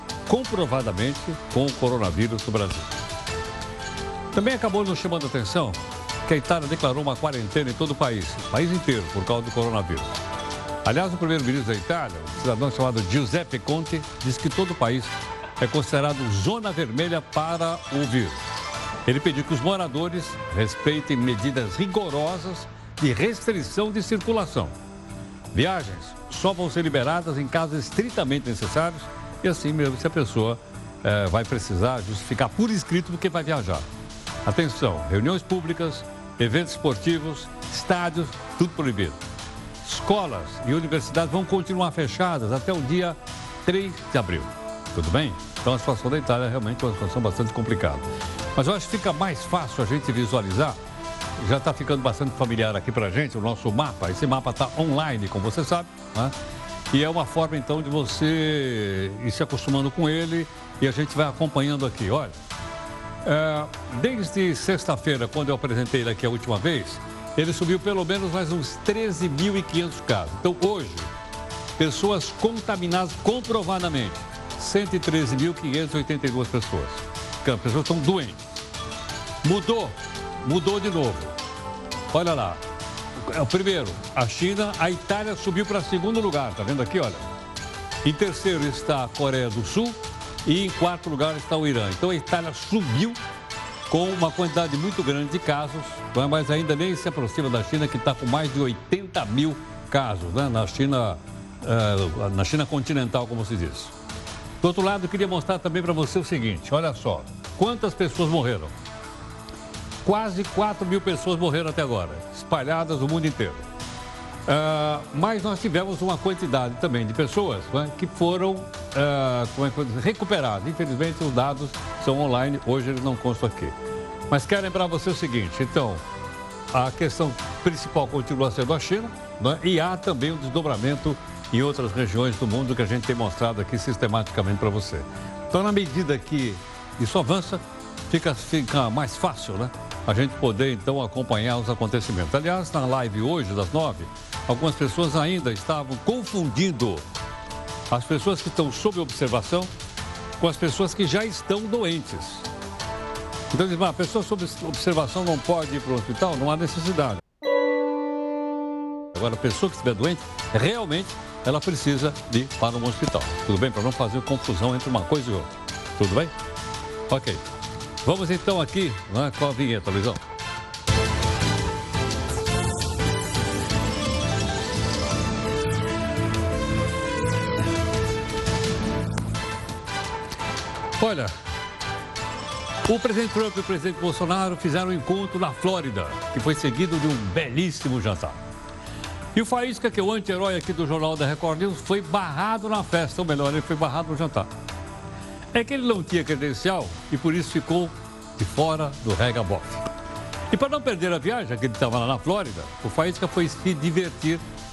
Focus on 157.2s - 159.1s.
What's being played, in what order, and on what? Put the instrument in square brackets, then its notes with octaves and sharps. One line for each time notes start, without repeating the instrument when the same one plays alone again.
[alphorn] D4 [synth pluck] B4 C#5 B6